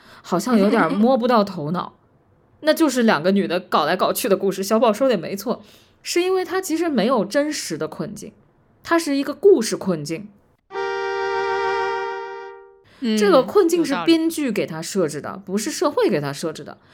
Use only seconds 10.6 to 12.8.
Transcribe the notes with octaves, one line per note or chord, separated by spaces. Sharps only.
G4 A#4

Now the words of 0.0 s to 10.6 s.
好像有点摸不到头脑。那就是两个女的搞来搞去的故事。小宝说的也没错，是因为她其实没有真实的困境，她是一个故事困境。